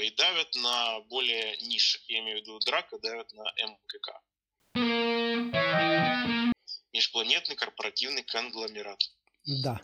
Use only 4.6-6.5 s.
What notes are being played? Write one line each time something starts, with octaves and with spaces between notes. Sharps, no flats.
B3
A#3
E3 C#5 E5
D#5 G5
E3
D#5 G5
B3
A#3